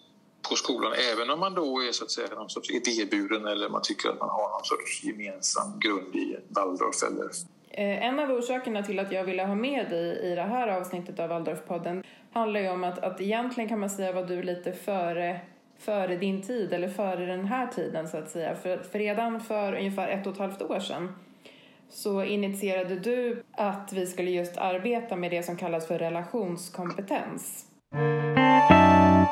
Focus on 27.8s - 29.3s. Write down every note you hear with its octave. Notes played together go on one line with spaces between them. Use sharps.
D3 A#3
C4 C#4 D5 A5
F#2 D#4 E5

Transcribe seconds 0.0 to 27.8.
på skolan även om man då är så att säga någon sorts idéburen eller man tycker att man har någon sorts gemensam grund i Waldorf eller Eh, en av orsakerna till att jag ville ha med dig i det här avsnittet av Waldorfpodden handlar ju om att, att egentligen kan man säga var du lite före, före din tid eller före den här tiden så att säga. För, för redan för ungefär ett och ett halvt år sedan så initierade du att vi skulle just arbeta med det som kallas för relationskompetens.